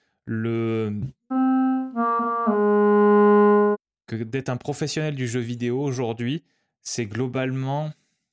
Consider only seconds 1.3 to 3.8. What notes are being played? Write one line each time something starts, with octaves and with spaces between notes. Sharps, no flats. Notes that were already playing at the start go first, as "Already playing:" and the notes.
Already playing: C4
A#3
A#3
G#3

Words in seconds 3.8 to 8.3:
que d'être un professionnel du jeu vidéo aujourd'hui, c'est globalement